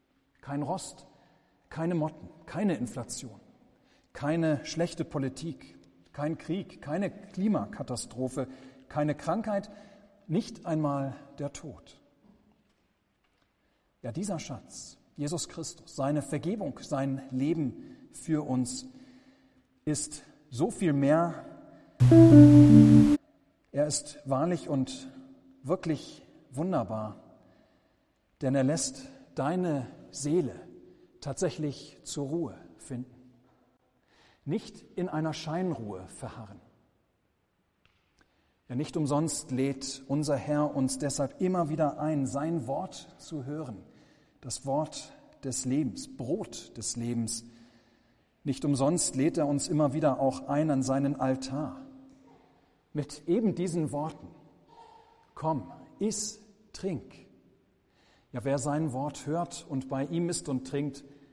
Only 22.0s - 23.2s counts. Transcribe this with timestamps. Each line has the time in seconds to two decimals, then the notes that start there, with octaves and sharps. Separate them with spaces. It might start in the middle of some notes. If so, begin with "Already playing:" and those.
Already playing: B2
22.12 E4
22.31 B2 D4
22.69 A3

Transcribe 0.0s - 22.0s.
Kein Rost, keine Motten, keine Inflation, keine schlechte Politik, kein Krieg, keine Klimakatastrophe, keine Krankheit, nicht einmal der Tod. Ja, dieser Schatz, Jesus Christus, seine Vergebung, sein Leben für uns ist so viel mehr.